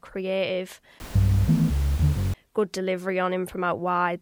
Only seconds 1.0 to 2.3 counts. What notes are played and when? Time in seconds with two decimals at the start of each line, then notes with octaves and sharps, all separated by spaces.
1.15 B1 G2
1.47 D#3 E3 A3 B3
1.69 C#2
1.99 D#2 D3
2.16 F#1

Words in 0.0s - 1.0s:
Creative,